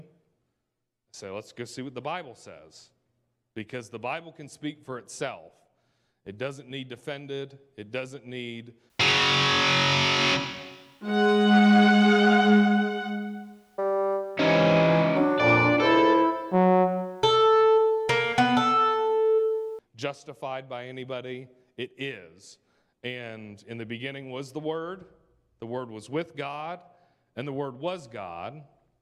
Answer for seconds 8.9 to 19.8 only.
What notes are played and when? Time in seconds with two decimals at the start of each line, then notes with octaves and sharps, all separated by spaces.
9.01 C#3 F#3
11.07 G#3 F#5
13.78 G3
14.39 C3 E3 C#4 D#4
15.16 F#3 D4
15.40 F2 A#2 D5
15.80 C#2 E4 A4 C5
16.53 F#3
17.23 A4
18.09 A#3
18.38 B3
18.57 A4